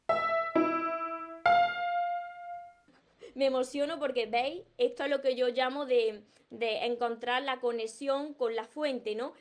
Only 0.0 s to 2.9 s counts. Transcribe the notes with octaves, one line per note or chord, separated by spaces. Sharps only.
E5
E4
F5